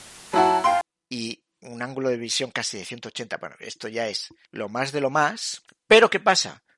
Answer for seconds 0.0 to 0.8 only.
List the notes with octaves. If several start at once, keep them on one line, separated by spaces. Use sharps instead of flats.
F#3 E4 F#4 A5
F5 G5 C6